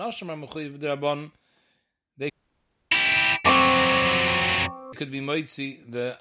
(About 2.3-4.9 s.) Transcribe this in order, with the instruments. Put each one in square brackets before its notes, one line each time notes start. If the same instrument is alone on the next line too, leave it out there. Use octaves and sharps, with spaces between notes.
[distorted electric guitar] E4 G4
[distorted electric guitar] F2 F#3 [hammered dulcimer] C4 C#6 D6